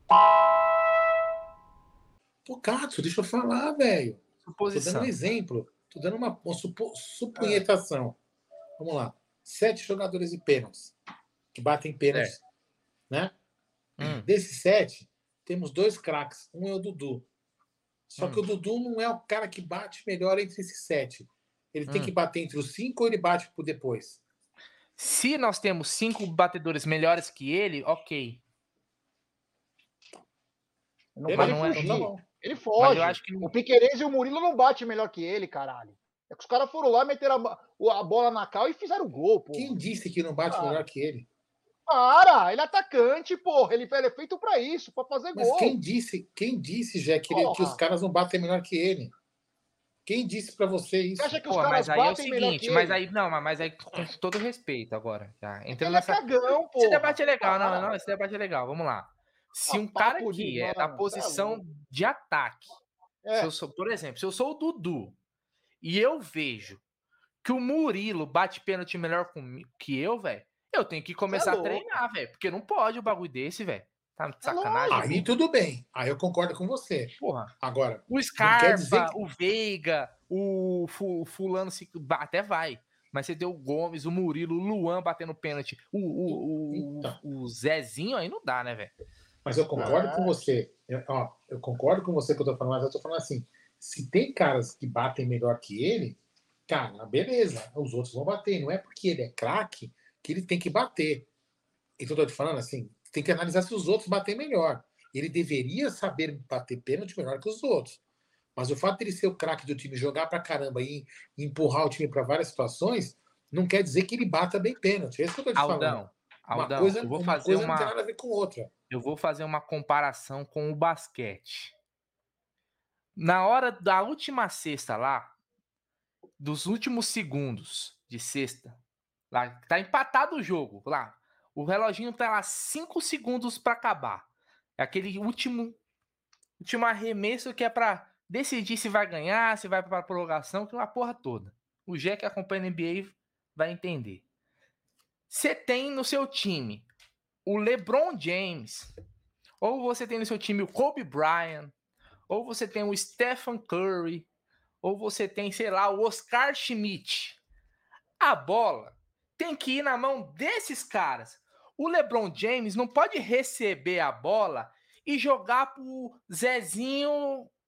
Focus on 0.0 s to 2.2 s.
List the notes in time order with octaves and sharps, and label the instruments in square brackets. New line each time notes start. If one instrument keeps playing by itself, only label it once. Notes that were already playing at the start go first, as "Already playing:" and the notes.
[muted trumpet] E5 [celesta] G#5 B5 C6